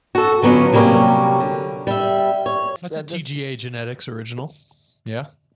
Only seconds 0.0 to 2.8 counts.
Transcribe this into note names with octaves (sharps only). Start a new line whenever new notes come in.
F#4 A4
D3 F#3 B3 C#4 F4
C3 F#3 G3 A#3 C#4
D3
G3 E5
C#5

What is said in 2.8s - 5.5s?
That's a that, TGA genetics original. Yeah.